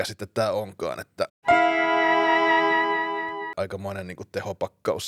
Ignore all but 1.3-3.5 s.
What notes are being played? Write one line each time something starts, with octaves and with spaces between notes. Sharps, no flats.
E4 G#4 F5 B5